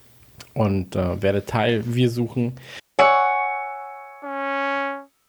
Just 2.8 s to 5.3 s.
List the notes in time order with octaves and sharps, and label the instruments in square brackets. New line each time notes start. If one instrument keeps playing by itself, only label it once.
[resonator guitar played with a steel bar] C#5 F#5 [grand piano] G#5 E6 C#7
[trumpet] C#4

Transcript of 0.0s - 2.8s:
und äh, werde Teil. Wir suchen